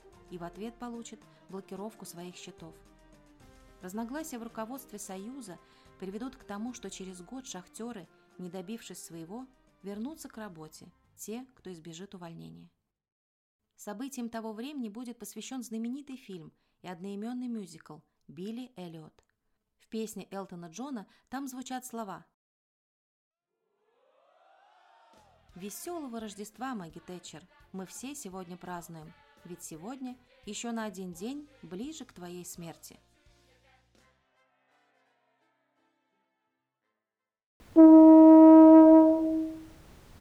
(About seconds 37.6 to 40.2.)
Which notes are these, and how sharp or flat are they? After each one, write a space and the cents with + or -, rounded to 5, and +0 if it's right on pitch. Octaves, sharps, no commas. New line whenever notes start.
D#4 +40